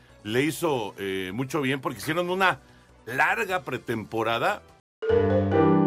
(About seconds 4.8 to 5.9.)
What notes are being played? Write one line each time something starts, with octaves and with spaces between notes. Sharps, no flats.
A4
G2 A#4
C5
E3 G3 D4 G4 A#4